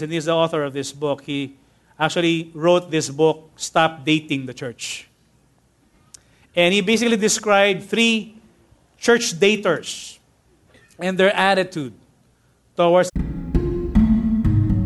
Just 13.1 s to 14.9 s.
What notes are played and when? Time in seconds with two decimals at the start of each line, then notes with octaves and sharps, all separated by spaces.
13.16 E3 C#4
13.55 F4
13.95 A3 A#3
14.45 G#2
14.70 F#3